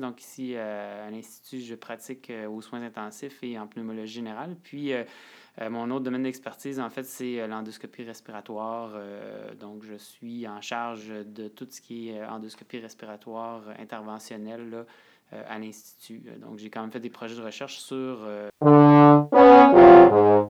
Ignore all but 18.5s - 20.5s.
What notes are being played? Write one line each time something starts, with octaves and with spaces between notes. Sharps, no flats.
D3
B3 C#4
E2 C3 F#3 F4
G#2